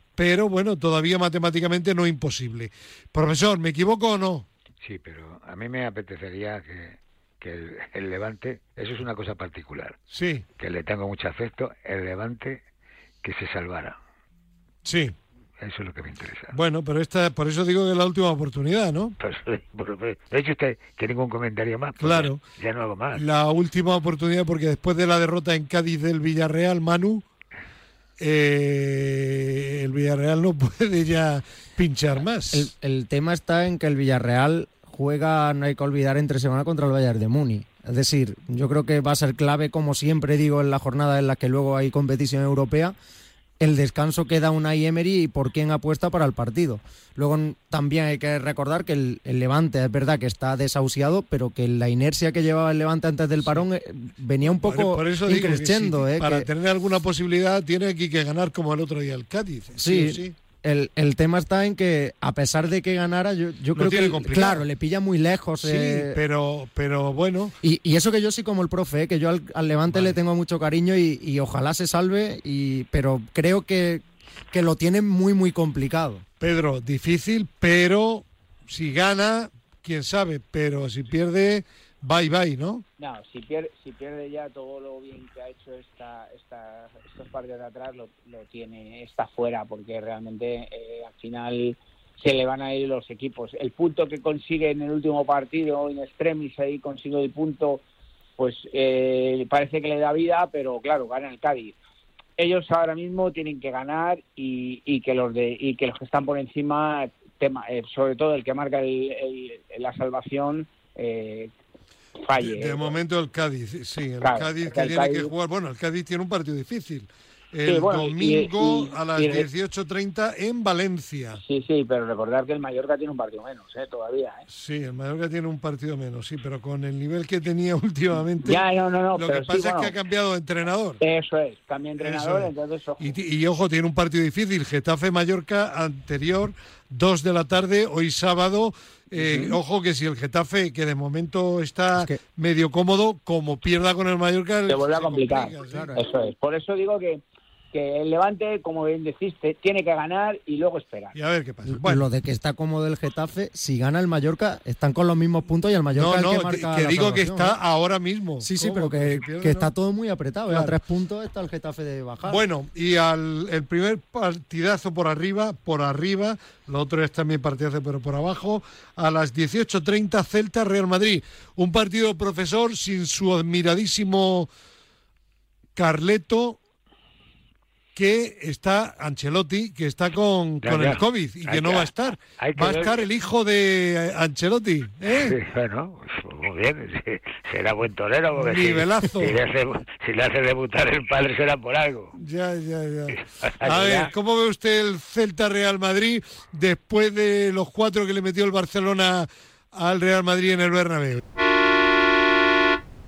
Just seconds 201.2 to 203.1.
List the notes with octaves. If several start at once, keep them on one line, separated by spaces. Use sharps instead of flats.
D4 F4 F#4 A#4 E5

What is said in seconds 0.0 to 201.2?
pero bueno, todavía matemáticamente no imposible. Profesor, ¿me equivoco o no? Sí, pero a mí me apetecería que, que el, el Levante, eso es una cosa particular, Sí, que le tengo mucho afecto, el Levante que se salvara. sí. Eso es lo que me interesa. Bueno, pero esta, por eso digo que es la última oportunidad, ¿no? Pues, por- por- ¿Ha dicho usted que ningún comentario más? Claro. Ya, ya no hago más. La última oportunidad porque después de la derrota en Cádiz del Villarreal, Manu, eh, el Villarreal no puede ya pinchar más. El, el tema está en que el Villarreal juega, no hay que olvidar, entre semana contra el Bayern de Muni. Es decir, yo creo que va a ser clave, como siempre digo, en la jornada en la que luego hay competición europea, el descanso que da Unai Emery y por quién apuesta para el partido. Luego también hay que recordar que el, el Levante es verdad que está desahuciado, pero que la inercia que llevaba el Levante antes del parón eh, venía un poco por eso sí, eh, para que- tener alguna posibilidad tiene aquí que ganar como el otro día el Cádiz. Sí, Sí, sí. El, el tema está en que, a pesar de que ganara, yo, yo creo que, complicado. claro, le pilla muy lejos. Sí, eh, pero, pero bueno, y, y eso que yo sí como el profe, eh, que yo al, al Levante Vale. le tengo mucho cariño y, y ojalá se salve, y, pero creo que, que lo tiene muy, muy complicado. Pedro, difícil, pero si gana, quién sabe, pero si pierde, bye bye, ¿no? No, si pierde, si pierde ya todo lo bien que ha hecho esta, esta, estos partidos de atrás, lo, tiene, está fuera, porque realmente eh, al final se le van a ir los equipos. El punto que consigue en el último partido, en extremis, ahí consigue el punto, pues eh, parece que le da vida, pero claro, gana el Cádiz. Ellos ahora mismo tienen que ganar y, y que los de y que los que están por encima, tema, eh, sobre todo el que marca el- el- la salvación, eh, falle. De, de momento el Cádiz, sí, el Claro, Cádiz que el tiene que jugar. Bueno, el Cádiz tiene un partido difícil. El bueno, domingo y- a las y- 18.30 en Valencia. Sí, sí, pero recordar que el Mallorca tiene un partido menos, ¿eh? Todavía, ¿eh? Sí, el Mallorca tiene un partido menos, sí, pero con el nivel que tenía últimamente. Ya, no, no, no, lo pero que sí, pasa bueno. es que ha cambiado de entrenador. Eso es, cambia entrenador, Eso es. entonces ojo. Y, y, ojo, tiene un partido difícil. Getafe-Mallorca anterior, 2 de la tarde, hoy sábado. Eh, Ojo que si el Getafe, que de momento está Es que- medio cómodo, como pierda con el Mallorca, se vuelve a complicar. complica. Eso es. Por eso digo que, que el Levante, como bien deciste, tiene que ganar y luego esperar. Y a ver qué pasa. Lo de que está cómodo el Getafe, si gana el Mallorca, están con los mismos puntos y el Mallorca no, es el no, que que, marca que la digo que está ¿eh? ahora mismo. Sí, sí, pero que, pierde, que está todo muy apretado. ¿eh? Claro. A tres puntos está el Getafe de bajar. Bueno, y al el primer partidazo por arriba, por arriba, lo otro es también partidazo pero por abajo, a las 18.30 Celta Real Madrid. Un partido profesor sin su admiradísimo Carleto que está Ancelotti, que está con, Ya, con ya. el COVID y Hay que no que- va a estar. Va a ver- estar el hijo de eh, Ancelotti. ¿eh? Sí, bueno, pues muy bien, sí, será buen torero. Porque Nivelazo. Si, le hace, si le hace debutar el padre será por algo. Ya, ya. Ya. A ver, ¿cómo ve usted el Celta Real Madrid después de los cuatro que le metió el Barcelona al Real Madrid en el Bernabéu?